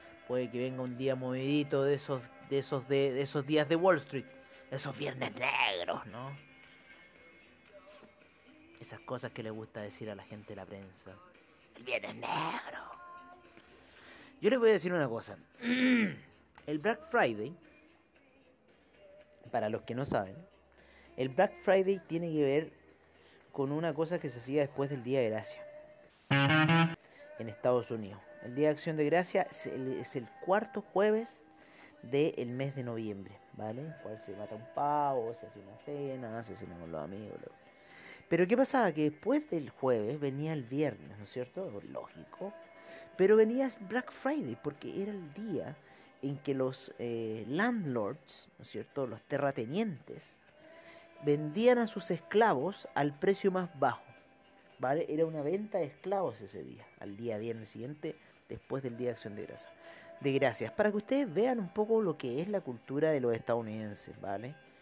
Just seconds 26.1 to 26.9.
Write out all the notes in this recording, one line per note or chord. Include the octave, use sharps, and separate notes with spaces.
C#3
D#3
E3